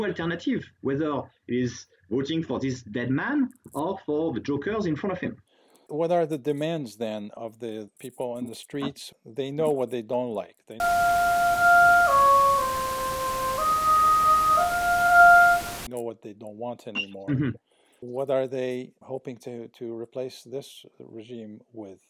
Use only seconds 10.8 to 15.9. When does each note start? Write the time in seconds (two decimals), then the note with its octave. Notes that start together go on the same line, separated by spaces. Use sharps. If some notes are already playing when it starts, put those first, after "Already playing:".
Already playing: F5
11.56 F5
12.08 C#5
12.58 C5
13.59 D#5
14.58 F5
15.09 F5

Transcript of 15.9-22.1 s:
know what they don't want anymore. Mm-hmm. What are they hoping to, to replace this regime with